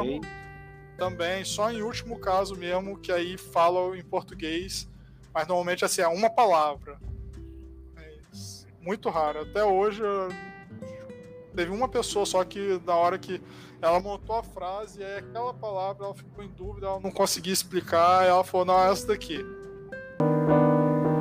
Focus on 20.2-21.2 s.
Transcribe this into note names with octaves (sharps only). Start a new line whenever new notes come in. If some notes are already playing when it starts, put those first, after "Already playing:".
Already playing: D#3 B3 D4
D#3 B3 D4
D#3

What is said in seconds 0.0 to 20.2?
mesmo também, só em último caso mesmo, que aí fala em português, mas normalmente assim, é uma palavra. É muito raro. Até hoje teve uma pessoa só que na hora que ela montou a frase, e aí aquela palavra ela ficou em dúvida, ela não conseguia explicar, ela falou, não, é essa daqui.